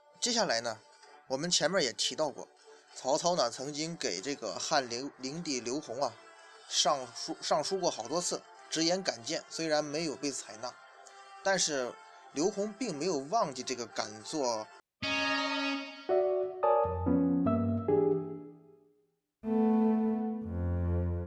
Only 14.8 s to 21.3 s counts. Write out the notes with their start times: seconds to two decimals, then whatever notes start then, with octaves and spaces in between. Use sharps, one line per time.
15.03 C#4 D#5 A#5
16.09 F#4 D5 E5
16.63 A#4 C#5 D5 G#5 A5 D#6
16.85 F2
17.06 F3 B3 C#4
17.46 G2 A#3 E5 E6
17.88 E3 D4 G4 G#4
19.45 A3 B3
20.44 F2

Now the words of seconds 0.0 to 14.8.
接下来呢，我们前面也提到过，曹操呢曾经给这个汉灵灵帝刘宏啊上书上书过好多次，直言敢谏，虽然没有被采纳，但是。刘宏并没有忘记这个敢作